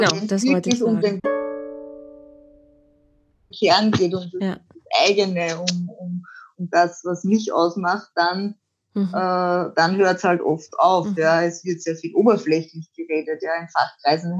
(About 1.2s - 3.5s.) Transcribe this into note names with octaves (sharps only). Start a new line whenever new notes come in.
D4 A4 C#5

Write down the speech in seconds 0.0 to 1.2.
genau, wenn es wirklich um den